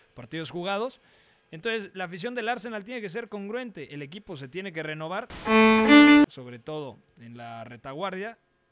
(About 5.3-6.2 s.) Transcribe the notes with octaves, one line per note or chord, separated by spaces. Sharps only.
A3
D4